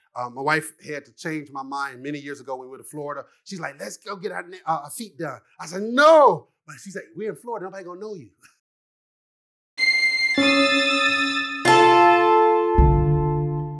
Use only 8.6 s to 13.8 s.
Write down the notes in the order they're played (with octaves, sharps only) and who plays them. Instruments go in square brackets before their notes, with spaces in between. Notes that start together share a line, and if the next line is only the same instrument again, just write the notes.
[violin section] C7
[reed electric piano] C#4 [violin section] D#6 E6 A6
[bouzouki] F4 A4
[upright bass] D3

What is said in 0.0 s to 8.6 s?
um, my wife had to change my mind many years ago when we went to Florida. She's like, let's go get our, uh, our feet done. I said, no. But she said, we're in Florida, nobody gonna know you.